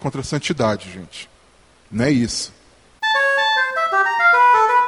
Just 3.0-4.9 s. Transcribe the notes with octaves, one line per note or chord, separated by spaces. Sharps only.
A5
C#5
A5
C5
E5
G4
A#5
F5
B4
A4
B4